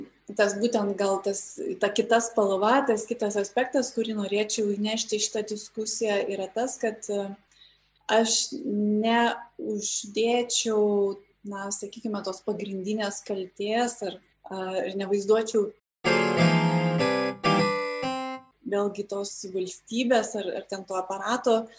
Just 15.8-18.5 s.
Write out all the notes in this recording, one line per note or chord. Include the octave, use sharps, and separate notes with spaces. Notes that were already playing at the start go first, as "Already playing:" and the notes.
D3 F#3 A#3 F4 G#4 C5
E3 F3 G#3 A#3 D#4 F4
C2 D4 B4 G#5
D#3 E3 G3 A#3 G#5 D6
D4 B4
C4